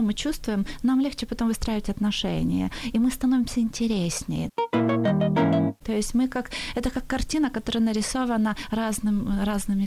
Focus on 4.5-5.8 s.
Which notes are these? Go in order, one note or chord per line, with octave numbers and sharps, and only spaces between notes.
A#4
A#2 A#3 E4 B4
C#5
D#2 D#3 G3 D#5
D#5
G#2 E3 A#3 C#4 E4 A#4
E5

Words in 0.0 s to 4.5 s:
мы чувствуем, нам легче потом выстраивать отношения, и мы становимся интереснее.